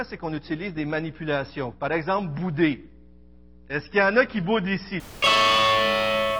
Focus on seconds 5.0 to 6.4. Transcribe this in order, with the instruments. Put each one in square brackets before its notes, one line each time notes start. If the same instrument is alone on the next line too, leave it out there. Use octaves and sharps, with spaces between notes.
[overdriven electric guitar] C#5 E5